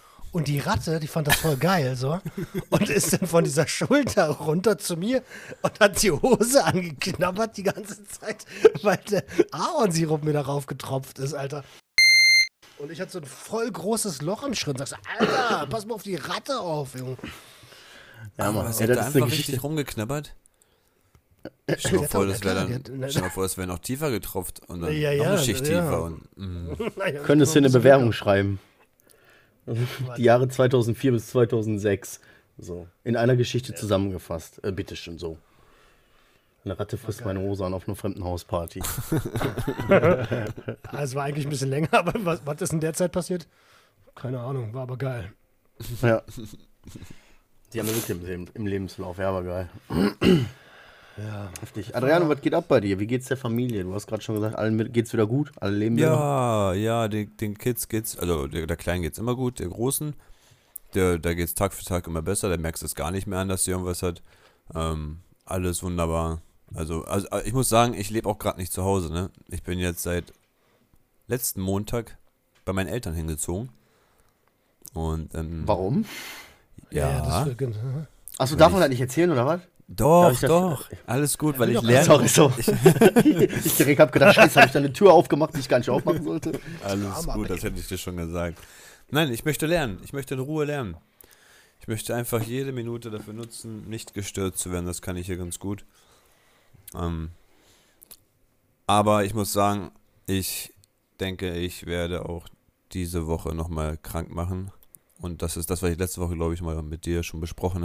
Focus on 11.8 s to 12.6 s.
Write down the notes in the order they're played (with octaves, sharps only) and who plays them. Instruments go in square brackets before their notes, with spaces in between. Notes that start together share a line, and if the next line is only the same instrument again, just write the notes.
[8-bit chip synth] C7